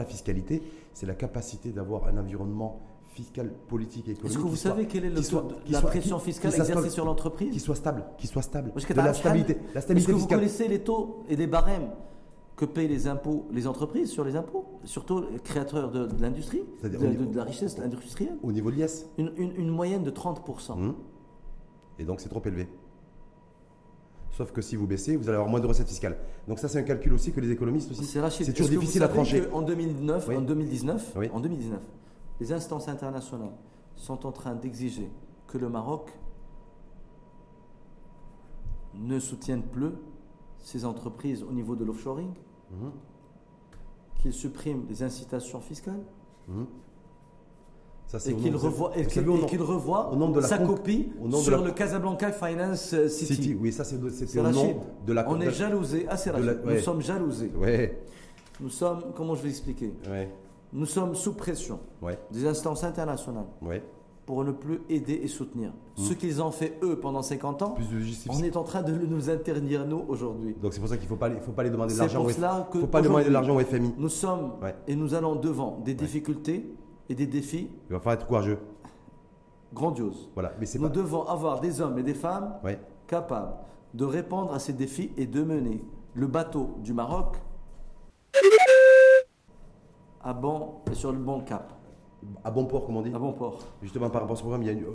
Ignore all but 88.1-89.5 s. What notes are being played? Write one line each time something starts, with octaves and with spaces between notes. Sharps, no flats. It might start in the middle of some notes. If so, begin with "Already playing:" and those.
C#5
G4
A4
F#5
C5